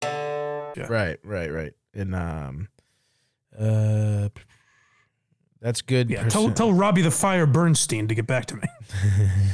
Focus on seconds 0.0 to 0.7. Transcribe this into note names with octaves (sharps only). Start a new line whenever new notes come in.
D3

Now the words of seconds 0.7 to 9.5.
Yeah. Right, right, right. And um, uh, that's good. Yeah. Tell, tell Robbie the Fire Bernstein to get back to me.